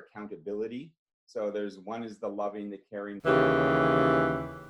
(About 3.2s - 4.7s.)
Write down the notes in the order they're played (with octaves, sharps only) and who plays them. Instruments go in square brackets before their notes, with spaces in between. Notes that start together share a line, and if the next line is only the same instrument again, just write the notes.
[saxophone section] D#2 C#3 E3 G4